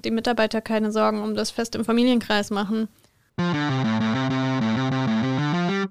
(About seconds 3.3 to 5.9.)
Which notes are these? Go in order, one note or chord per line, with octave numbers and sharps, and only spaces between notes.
F3
D3
C3
A2
A2
C3
C3
A2
C3
C3
A2
C3
D3
F3
G3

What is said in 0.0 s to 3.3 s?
die Mitarbeiter keine Sorgen um das Fest im Familienkreis machen.